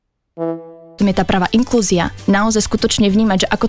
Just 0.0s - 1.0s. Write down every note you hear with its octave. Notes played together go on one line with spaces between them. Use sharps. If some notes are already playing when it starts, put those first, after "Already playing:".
E3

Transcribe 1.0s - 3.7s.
tom je tá práva inklúzia. Naozaj skutočne vnímať, že ako